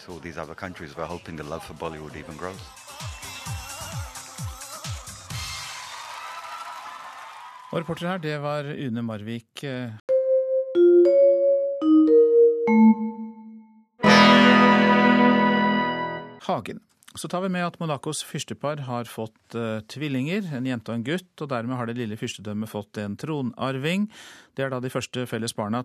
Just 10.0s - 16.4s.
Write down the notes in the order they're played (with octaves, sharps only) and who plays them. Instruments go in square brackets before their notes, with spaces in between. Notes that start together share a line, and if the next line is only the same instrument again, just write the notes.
[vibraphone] C5
F4
C#5
D#4
A#4
A3
[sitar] E2 B2 A#3 [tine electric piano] G#3 [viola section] B3 [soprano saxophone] B5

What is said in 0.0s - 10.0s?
to all these other countries, we're hoping the love for Bollywood even grows. Og reporter her, det var Une Marvik eh,